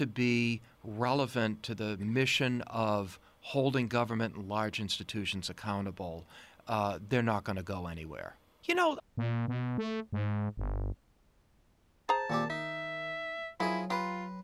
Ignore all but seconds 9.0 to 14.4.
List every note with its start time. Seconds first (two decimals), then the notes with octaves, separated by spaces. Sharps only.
9.17 A#2
9.48 B2
9.78 A3
10.13 G#2
10.57 G1
12.09 G#4 C5 A5 A#5
12.30 A#2 D#3 C4 G4
12.50 D#4 E5
13.60 D#3 F3 F#3 E4 G#4 D#5
13.90 F4 G4 B4 A#5 C6